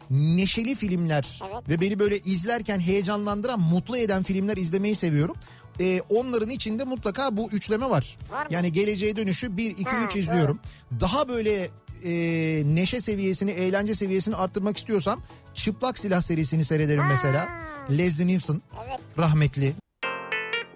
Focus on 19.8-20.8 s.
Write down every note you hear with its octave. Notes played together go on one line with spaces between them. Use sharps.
F2 C3 F3 A3 C#4 A#4 C5
A4 B4
A#4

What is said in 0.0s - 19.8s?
neşeli filmler Evet. ve beni böyle izlerken heyecanlandıran, mutlu eden filmler izlemeyi seviyorum. Ee, onların içinde mutlaka bu üçleme var. Var mı? Yani geleceğe dönüşü 1 2 Ha, 3 izliyorum. Daha böyle e, neşe seviyesini, eğlence seviyesini arttırmak istiyorsam Çıplak Silah serisini seyrederim mesela. Leslie Nielsen. Evet. Rahmetli